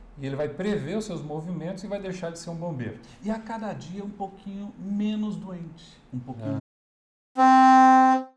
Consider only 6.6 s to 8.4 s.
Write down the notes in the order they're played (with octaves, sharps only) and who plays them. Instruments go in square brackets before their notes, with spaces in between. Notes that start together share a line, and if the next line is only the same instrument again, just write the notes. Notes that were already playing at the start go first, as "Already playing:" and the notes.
[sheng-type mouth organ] C4